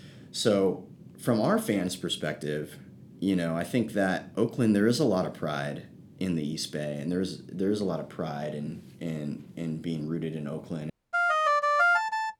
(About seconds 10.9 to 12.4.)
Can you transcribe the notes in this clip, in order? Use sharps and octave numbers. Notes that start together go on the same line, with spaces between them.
F5
D#5
D5
D5
F5
A5
A5